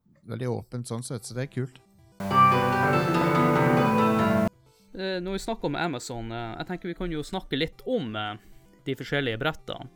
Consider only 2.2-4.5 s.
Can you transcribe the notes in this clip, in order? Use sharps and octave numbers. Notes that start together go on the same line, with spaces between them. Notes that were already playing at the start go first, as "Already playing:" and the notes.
Already playing: G2
C3 D5
B2 B4
B2
G4
D3
F3 A4
E3
B3
D3
E3 B3
E3
C3 B3
B2
A2 B4
A3
G2 F4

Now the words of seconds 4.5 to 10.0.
Eh, Når vi snakker om Amazon, jeg tenker vi kan jo snakke litt om de forskjellige brettene.